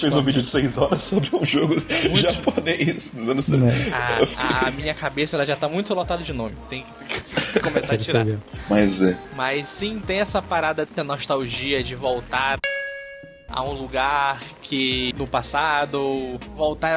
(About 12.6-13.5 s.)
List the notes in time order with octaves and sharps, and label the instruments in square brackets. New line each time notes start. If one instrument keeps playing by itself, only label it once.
[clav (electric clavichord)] C#5